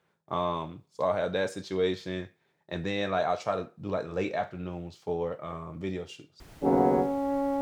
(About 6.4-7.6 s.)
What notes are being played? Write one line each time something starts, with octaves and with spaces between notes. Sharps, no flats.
D#2 C#3 F#3 B3 C#4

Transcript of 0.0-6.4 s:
Um, so I'll have that situation. And then like I'll try to do like late afternoons for um video shoots.